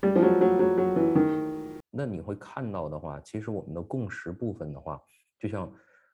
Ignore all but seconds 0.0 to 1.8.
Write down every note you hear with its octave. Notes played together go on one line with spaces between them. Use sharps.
G3
F3
F#3
F#3
F#3
F#3
E3
D#3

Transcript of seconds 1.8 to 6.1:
那你会看到的话，其实我们的共识部分的话，就像